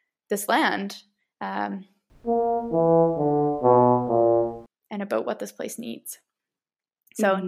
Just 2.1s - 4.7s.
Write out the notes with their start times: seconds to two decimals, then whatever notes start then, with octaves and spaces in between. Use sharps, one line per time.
2.26 A#3
2.72 E3
3.17 D3
3.63 B2
4.08 A#2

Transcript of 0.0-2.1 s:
this land um,